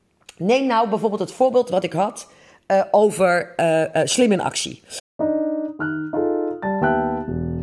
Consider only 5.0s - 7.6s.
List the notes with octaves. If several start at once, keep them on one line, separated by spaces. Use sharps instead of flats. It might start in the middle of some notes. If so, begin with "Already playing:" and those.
D4 D#4 D#5
D#3 F6 F#6
D#4 F4 G#4 A4
G3 A5 A6
D#2 B3 E5 G5 A5 F#6
E1